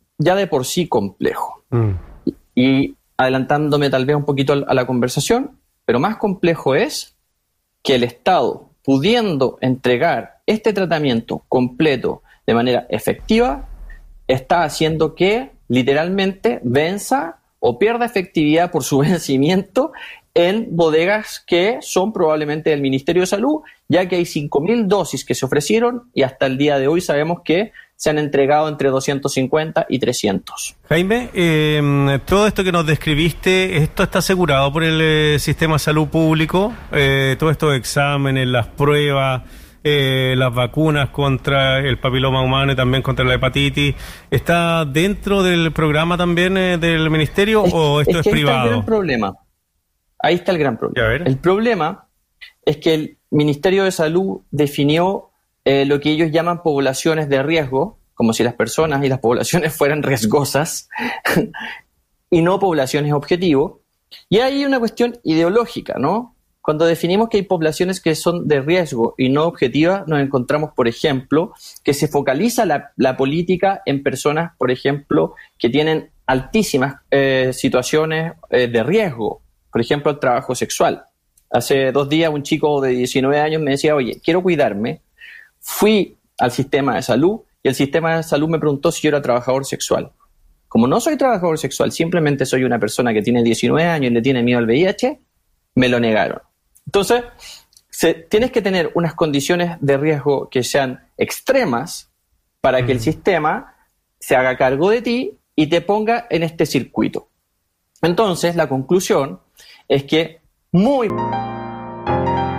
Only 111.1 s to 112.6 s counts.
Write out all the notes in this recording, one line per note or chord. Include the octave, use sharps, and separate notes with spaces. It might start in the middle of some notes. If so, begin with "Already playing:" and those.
Already playing: A#1 A#2 G#3 C4 C6
A#5
G5
F2 C3 G3 C4 G#5
A#5
G5